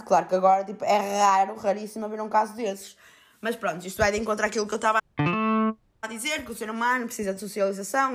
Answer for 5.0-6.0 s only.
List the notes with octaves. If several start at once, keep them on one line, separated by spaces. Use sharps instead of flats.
D3
F3
A3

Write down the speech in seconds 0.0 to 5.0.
Claro que agora tipo, é raro, raríssimo haver um caso desses. Mas pronto, isto vai de encontrar aquilo que eu estava